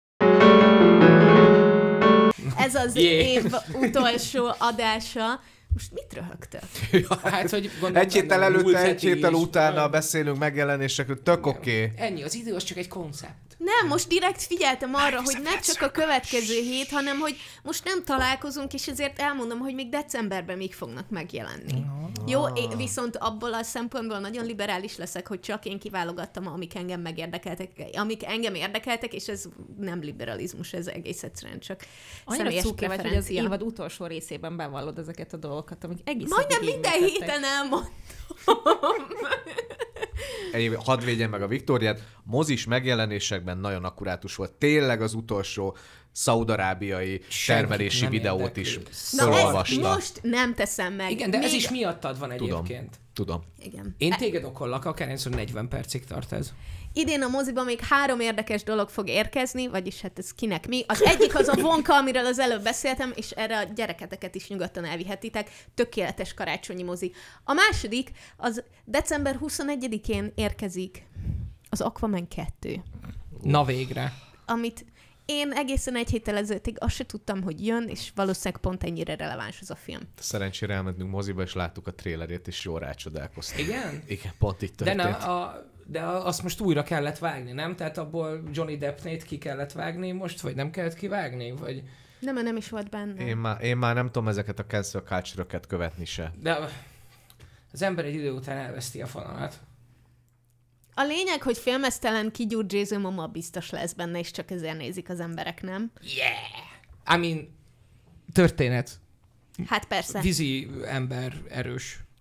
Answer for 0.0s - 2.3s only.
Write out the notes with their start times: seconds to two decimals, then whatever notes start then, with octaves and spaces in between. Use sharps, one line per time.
0.21 F#3 G#3
0.40 G3 A3
0.61 G3 A3
0.80 F3 G3
1.00 E3 F#3
1.20 G#3
1.28 A3
1.36 F#3 G#3
2.01 G3 A3